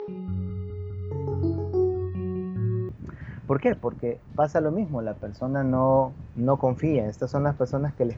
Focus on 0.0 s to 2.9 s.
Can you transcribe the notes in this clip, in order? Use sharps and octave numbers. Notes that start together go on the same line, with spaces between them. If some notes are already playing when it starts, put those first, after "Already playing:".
Already playing: G#4
F#3
F#2
F#2
F#2
F#2
C#3 A4
F#2 G#4
E4
F#2 G#4
F#2 F#4
F#2
F#3
F#3
A2